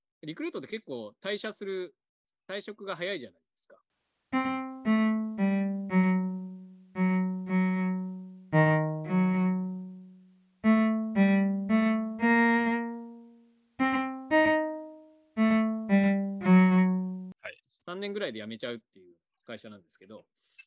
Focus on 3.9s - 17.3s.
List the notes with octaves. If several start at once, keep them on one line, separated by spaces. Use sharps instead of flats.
C4
A3
G3
F#3
F#3
F#3
D#3
F#3
A3
G3
A3
A#3
C4
D#4
A3
G3
F#3